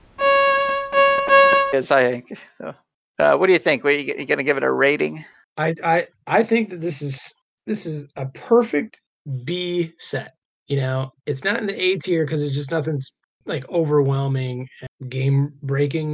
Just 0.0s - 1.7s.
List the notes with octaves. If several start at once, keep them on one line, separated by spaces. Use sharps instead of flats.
C#5
C#5
C#5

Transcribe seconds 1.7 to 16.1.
is. Hi, Hank. So, uh, what do you think? What, you, you gonna give it a rating? I I I think that this is this is a perfect B set. You know, it's not in the A tier because it's just nothing's like overwhelming and game breaking